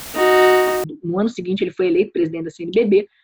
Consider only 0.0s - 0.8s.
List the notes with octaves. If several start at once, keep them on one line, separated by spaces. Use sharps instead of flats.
D#4 F#4